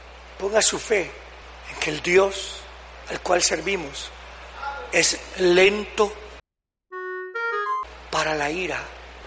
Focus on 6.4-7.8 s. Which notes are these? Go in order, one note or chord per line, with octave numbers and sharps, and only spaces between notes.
F#4
A#4
G#4
C6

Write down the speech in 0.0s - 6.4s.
Ponga su fe en que el Dios al cual servimos es lento